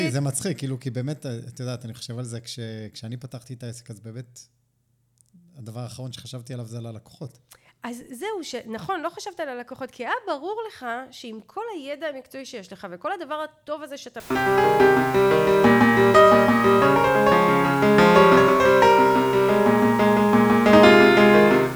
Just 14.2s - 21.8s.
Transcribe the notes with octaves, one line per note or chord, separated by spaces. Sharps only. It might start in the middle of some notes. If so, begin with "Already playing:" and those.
C3
G4
G3
G#4
D#3
C3 G4
C3
G3
D#3
G3
A#2
A#2
G3
G3 D#5
A#2
A#2
G3
C#3 C#5
C#3 A#4
C5
G#3
C#5
F3
C#3
C#3
G#3
F3
G3 C#5
C3
C#5
C3
C5
G3
G3 A#4
C3
C3
G3
G#3
A#2
A#2
G#3
G#3
A#2
A#2
G#3
D#4
C3 F4
C3
G#3
D#3
C3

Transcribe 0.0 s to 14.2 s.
אגיד... זה מצחיק, כאילו, כי באמת, את יודעת, אני חושב על זה, כש, כשאני פתחתי את העסק, אז באמת, הדבר האחרון שחשבתי עליו זה על הלקוחות. אז זהו, שנכון, לא חשבת על הלקוחות, כי היה ברור לך שעם כל הידע המקצועי שיש לך, וכל הדבר הטוב הזה שאתה